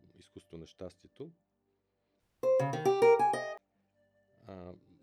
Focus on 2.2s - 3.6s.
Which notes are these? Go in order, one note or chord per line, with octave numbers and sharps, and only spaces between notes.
C5
C#3
D#3
G4
A#4
G#5
D#5